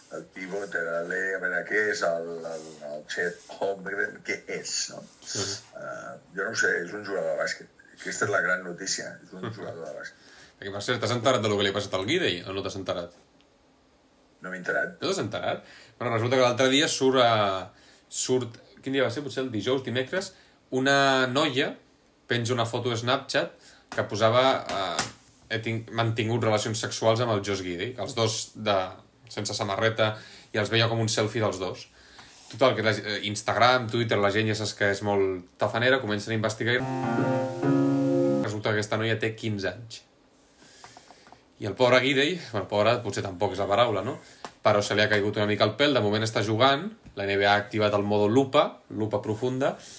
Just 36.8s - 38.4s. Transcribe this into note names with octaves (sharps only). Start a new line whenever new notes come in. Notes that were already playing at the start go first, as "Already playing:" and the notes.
Already playing: C3 F5
F4
A#2 A#3
C3 C5
D#5
F4
C#3 F4
F4
C5
F4
G#3